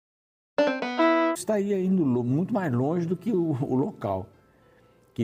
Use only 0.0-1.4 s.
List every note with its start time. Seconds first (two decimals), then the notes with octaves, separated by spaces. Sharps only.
0.58 D4
0.67 C4
0.82 B3
0.97 E4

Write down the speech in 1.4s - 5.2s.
você esteja indo muito mais longe do que o, o local que